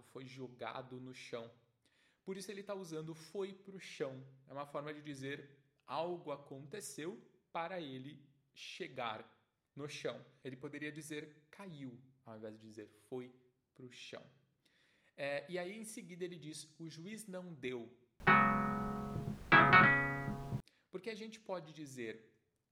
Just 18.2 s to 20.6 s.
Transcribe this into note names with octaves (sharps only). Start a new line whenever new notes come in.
C#3 F#3 G#3 B3 F#4
C#3 F#3 B3 E4
F#3 F#4
C#4